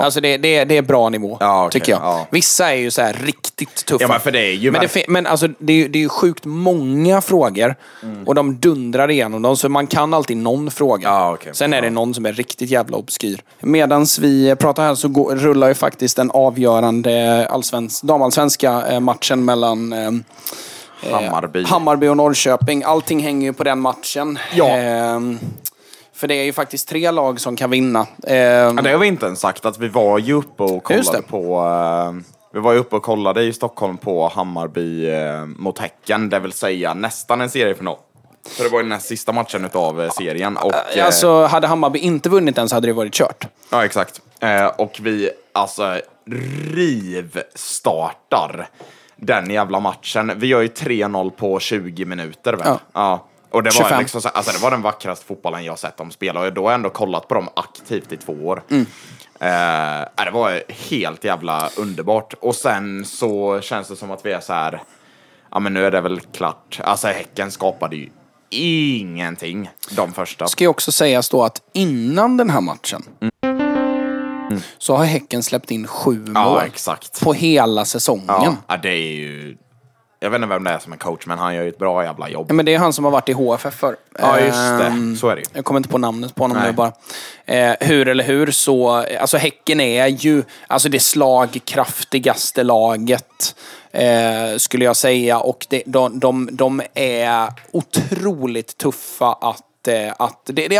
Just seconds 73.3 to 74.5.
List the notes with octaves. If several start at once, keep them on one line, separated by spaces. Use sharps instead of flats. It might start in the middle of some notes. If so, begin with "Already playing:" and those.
C4
D4
C4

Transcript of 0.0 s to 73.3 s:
Alltså det, det, är- det är bra nivå, Ja, okej, tycker jag. ja. Vissa är ju så här riktigt tuffa. Ja, men för det är ju men, det, men alltså, det, är, det är ju sjukt många frågor Mm. och de dundrar igenom dem, så man kan alltid någon fråga. Ja, okej. Sen är det någon som är riktigt jävla obskyr. Medan vi pratar här så går, rullar ju faktiskt den avgörande allsvensk, damallsvenska eh, matchen mellan eh, Hammarby. Hammarby och Norrköping. Allting hänger ju på den matchen. Ja. Ehm, för det är ju faktiskt tre lag som kan vinna. Ehm, Ja, det har vi inte ens sagt, att vi var ju uppe och kollade på... eh, vi var ju uppe och kollade i Stockholm på Hammarby eh, mot Häcken, det vill säga nästan en seriefinal. För det var ju den näst sista matchen utav eh, serien. Och, eh, Alltså, hade Hammarby inte vunnit den så hade det varit kört. Ja, exakt. Eh, och vi alltså rivstartar den jävla matchen. Vi gör ju 3-0 på 20 minuter väl? Ja. Och det var, 25. liksom, så- alltså, det var den vackraste fotbollen jag sett dem spela och då har jag ändå kollat på dem aktivt i två år. Mm. Eh, det var helt jävla underbart. Och sen så känns det som att vi är så här. ja men nu är det väl klart. Alltså Häcken skapade ju ingenting de första. Ska ju också sägas då att innan den här matchen